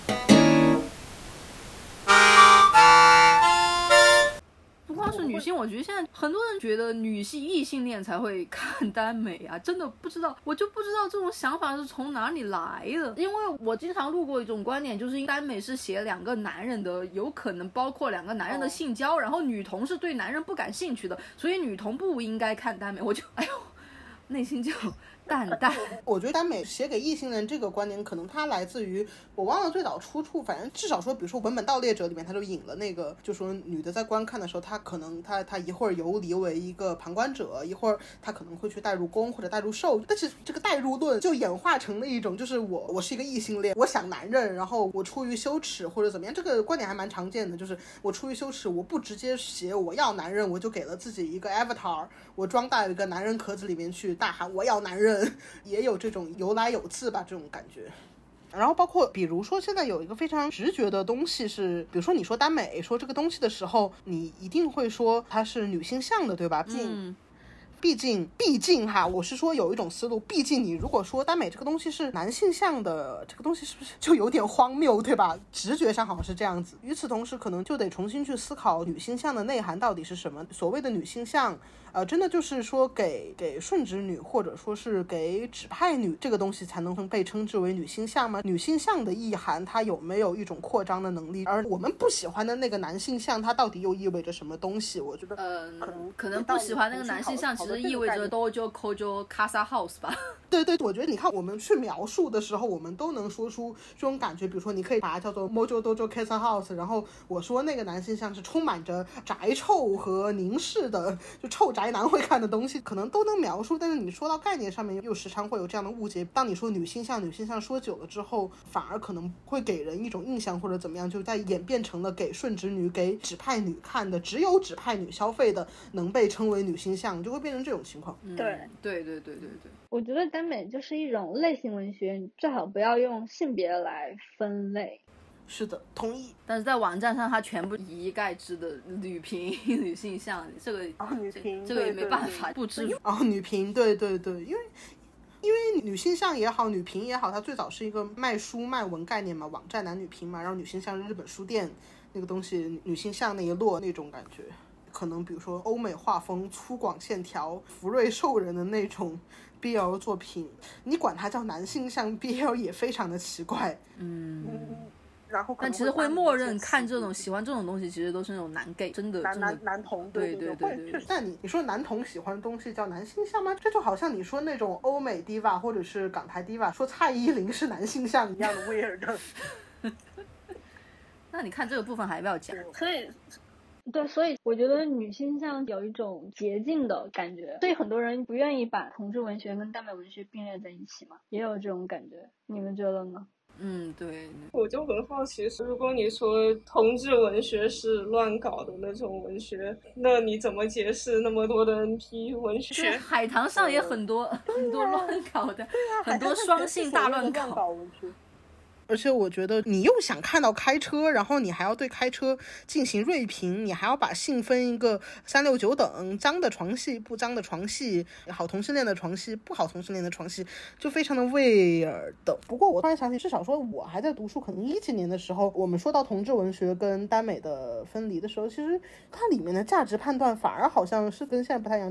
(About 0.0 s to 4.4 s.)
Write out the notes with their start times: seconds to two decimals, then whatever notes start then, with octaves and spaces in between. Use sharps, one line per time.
0.09 B3
0.29 D#3 A#3 C#4 D4 E4 A#4
2.08 G#3 G4 A#4
2.36 D6
2.74 E3 A5 F6
3.42 F4
3.90 F4 A#4 D5 F5